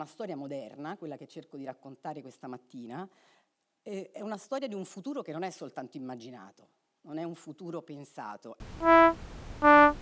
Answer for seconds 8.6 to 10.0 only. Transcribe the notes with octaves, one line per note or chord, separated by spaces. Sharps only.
E4
D4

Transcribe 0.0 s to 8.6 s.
storia moderna, quella che cerco di raccontare questa mattina, è una storia di un futuro che non è soltanto immaginato, non è un futuro pensato,